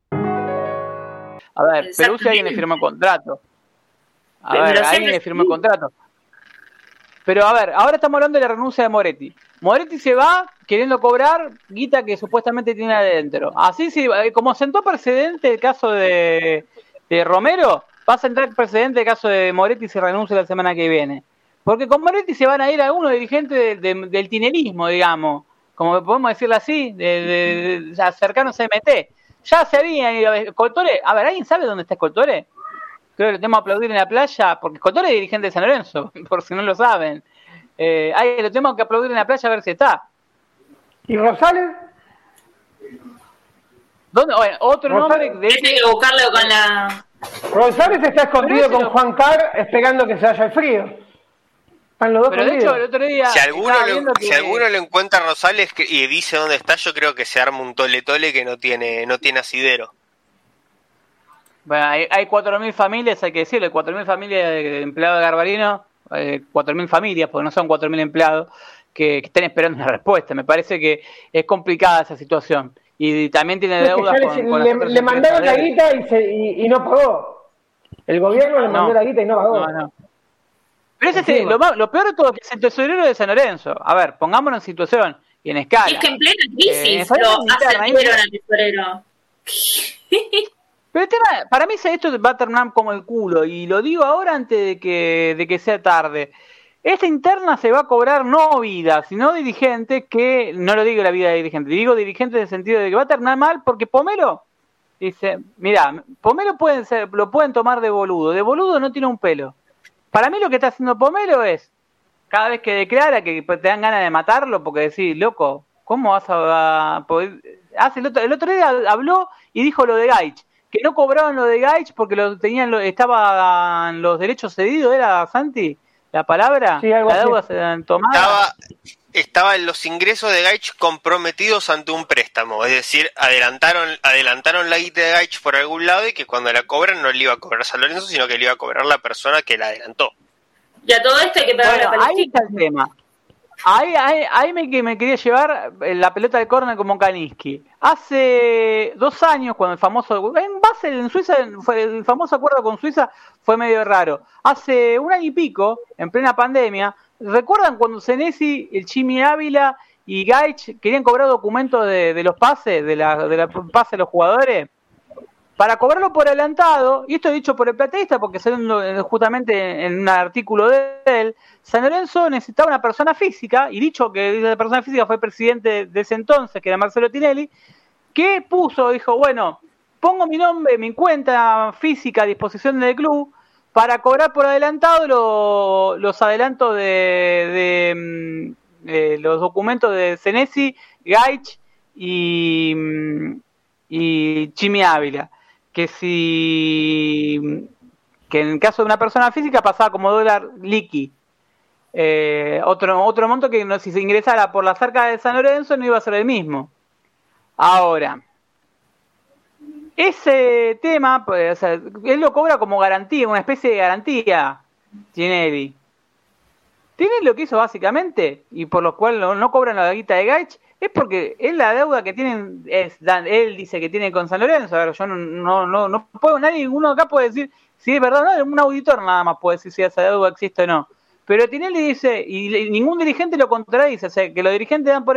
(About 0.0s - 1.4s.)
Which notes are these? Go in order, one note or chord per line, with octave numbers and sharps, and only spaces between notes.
G#2 D#3 G#3 G#4
F#4
B4
C#5
D#5
C#5